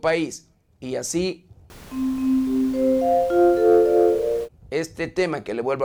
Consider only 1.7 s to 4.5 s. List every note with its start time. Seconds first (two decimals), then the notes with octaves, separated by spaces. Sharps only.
1.91 C4
2.18 C4
2.47 G4
2.74 C5
3.01 F5
3.30 F4
3.57 A4
3.86 D5
4.13 A#4